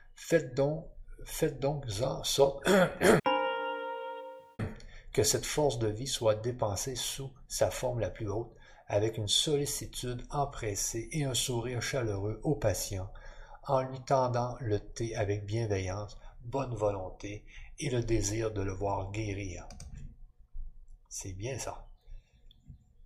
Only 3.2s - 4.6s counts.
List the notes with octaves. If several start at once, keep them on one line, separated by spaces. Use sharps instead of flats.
D4 A#4 C5 B5